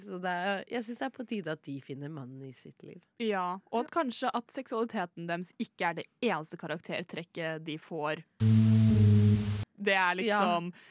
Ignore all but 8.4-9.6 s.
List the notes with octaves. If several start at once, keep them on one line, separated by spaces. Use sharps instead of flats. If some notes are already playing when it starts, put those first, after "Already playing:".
Already playing: A2
G#2